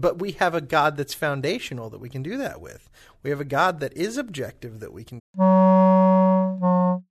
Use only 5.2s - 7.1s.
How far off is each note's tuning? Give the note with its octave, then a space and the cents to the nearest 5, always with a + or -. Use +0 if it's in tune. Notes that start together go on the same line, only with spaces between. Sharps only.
F#3 +25
F#3 -40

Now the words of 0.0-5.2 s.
but we have a God that's foundational that we can do that with. We have a God that is objective that we can